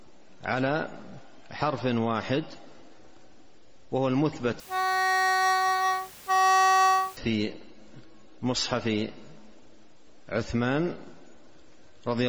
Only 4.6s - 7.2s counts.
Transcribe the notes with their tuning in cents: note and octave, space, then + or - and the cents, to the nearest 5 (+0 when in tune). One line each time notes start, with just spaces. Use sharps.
F#4 +25
F#4 +40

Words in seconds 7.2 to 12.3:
في مصحف عثمان رضي